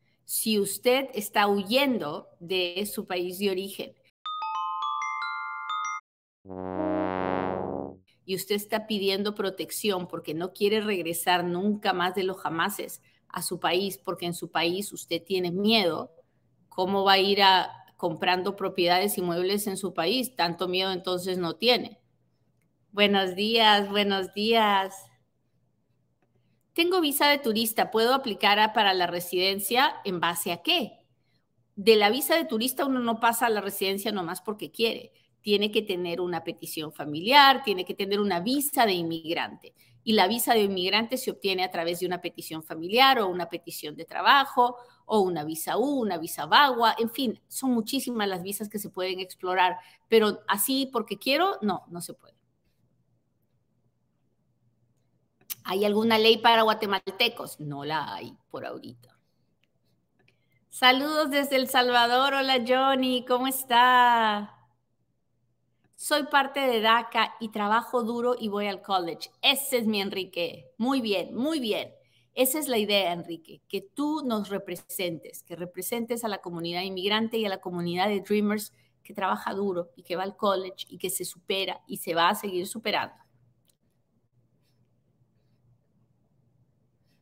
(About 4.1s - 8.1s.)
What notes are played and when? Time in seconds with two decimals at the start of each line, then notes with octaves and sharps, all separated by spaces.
4.26 D#6
4.42 A5
4.55 C6
4.82 D6
5.02 C7
5.22 F6
5.69 D#6
5.85 C7
6.47 F#2
6.76 D#4
7.15 C#2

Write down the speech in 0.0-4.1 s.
Si usted está huyendo de su país de origen